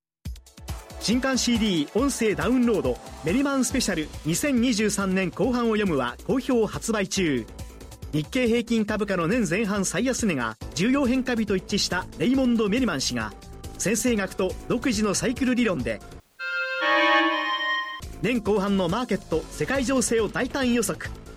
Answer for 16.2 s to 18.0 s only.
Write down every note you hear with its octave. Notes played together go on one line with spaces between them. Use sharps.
C5 F6
D#4 E4 D5 D#5 G#5 C#6
C6 A#6